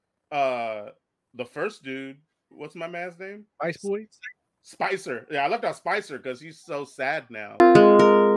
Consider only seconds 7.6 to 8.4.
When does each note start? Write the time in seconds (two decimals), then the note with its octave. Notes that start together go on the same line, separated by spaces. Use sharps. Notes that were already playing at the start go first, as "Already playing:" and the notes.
Already playing: C4 F4 A#4
7.75 G#3
7.99 A#4